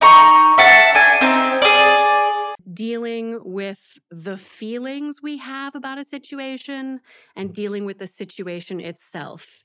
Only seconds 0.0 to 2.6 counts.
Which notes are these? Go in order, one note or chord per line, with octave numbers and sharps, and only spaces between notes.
D#4 A#5 C#6
E5 F#5 A5
D4 G#5
C4 D#4
G#4 D5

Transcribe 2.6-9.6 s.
dealing with the feelings we have about a situation and dealing with the situation itself.